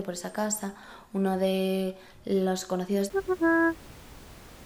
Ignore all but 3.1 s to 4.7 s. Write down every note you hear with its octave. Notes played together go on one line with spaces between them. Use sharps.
G4
F#4
E4